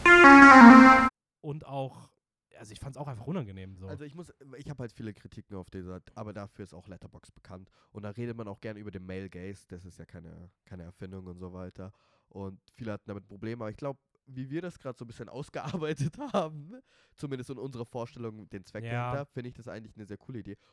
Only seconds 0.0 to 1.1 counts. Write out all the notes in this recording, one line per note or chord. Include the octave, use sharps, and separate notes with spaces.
F4
C#4
C#4
C4
A#3
C4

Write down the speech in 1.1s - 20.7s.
und auch, also ich fand es auch einfach unangenehm. So. Also ich muss, ich habe halt viele Kritiken auf dieser, aber dafür ist auch Letterbox bekannt. Und da redet man auch gerne über den Male Gaze, das ist ja keine, keine Erfindung und so weiter. Und viele hatten damit Probleme, aber ich glaube, wie wir das gerade so ein bisschen ausgearbeitet haben, zumindest in unserer Vorstellung, den Zweck Ja. dahinter, finde ich das eigentlich eine sehr coole Idee.